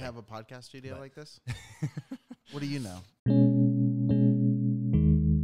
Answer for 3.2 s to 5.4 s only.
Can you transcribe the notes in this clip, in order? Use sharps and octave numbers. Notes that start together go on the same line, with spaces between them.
B2 G#3 C#4
B2 G#3 C#4
D#2 D#3 G#3